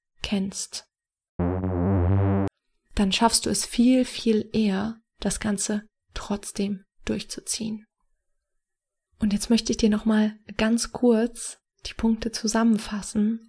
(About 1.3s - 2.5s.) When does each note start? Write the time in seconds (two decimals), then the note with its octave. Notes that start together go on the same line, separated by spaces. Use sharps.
1.39 F2
1.50 F#2
1.63 F#2
1.74 F2
1.86 G2
1.97 F2
2.09 G2